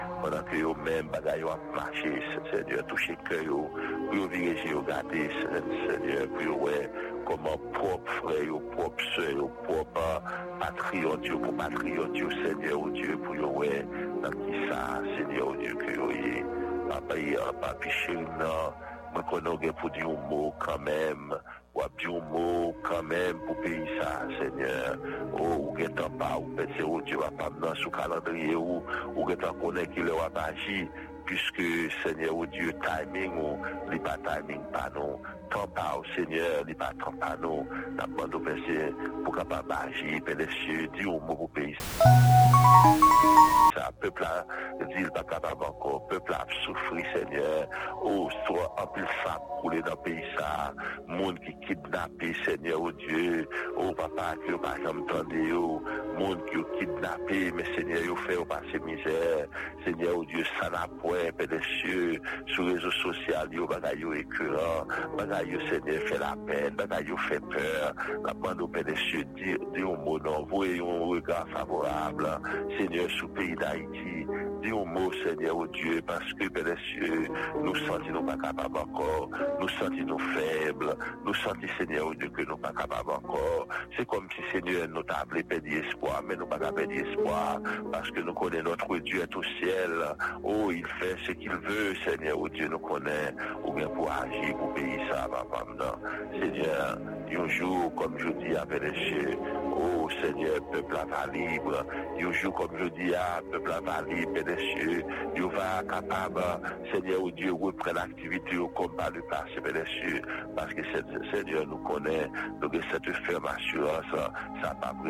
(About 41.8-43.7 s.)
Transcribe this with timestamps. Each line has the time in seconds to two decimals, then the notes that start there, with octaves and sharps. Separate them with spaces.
42.01 E5
42.05 B2 F#5
42.45 B2
42.53 C#6
42.64 B5
42.74 A#5
42.84 D#4 G#5
43.02 C#6
43.11 B5
43.24 D#4
43.37 A#5